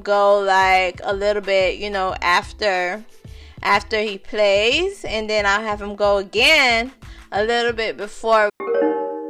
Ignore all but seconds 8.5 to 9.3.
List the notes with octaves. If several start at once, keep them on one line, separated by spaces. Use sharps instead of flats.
G4
A#4
C#5
D#4